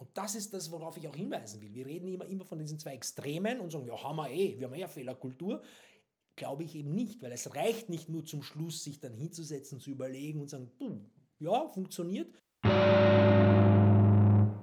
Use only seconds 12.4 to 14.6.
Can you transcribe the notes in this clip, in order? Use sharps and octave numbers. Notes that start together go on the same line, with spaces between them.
G#2 F#3 D5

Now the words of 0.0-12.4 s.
Und das ist das, worauf ich auch hinweisen will. Wir reden immer, immer von diesen zwei Extremen und sagen, ja, haben wir eh, wir haben ja Fehlerkultur. Glaube ich eben nicht, weil es reicht nicht nur zum Schluss, sich dann hinzusetzen, zu überlegen und sagen, ja, funktioniert.